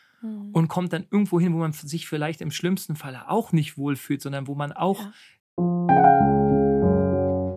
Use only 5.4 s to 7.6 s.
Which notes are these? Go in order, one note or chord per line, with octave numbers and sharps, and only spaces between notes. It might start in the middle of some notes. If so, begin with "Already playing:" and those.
F3
C#3 G5
F#5
F5 G5
C#2
C#3
F#2
F#3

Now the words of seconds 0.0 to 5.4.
hm. und kommt dann irgendwo hin, wo man sich vielleicht im schlimmsten Falle auch nicht wohlfühlt, sondern wo man auch ja